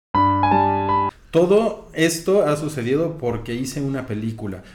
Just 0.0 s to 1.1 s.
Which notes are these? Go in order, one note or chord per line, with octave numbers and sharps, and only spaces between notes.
G2 B5
G#5
G3 A5
B5